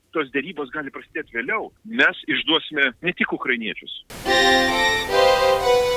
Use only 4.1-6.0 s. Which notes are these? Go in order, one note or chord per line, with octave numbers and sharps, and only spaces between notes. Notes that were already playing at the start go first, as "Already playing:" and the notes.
C4 F4 G4 A6 A#6
A4 D6 A#6
G4 B4 C5 D#5 F5
B4 F#5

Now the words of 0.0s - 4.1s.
tos dėrybos gali prasidėti vėliau. Mes išduosime ne tik ukrainiečius,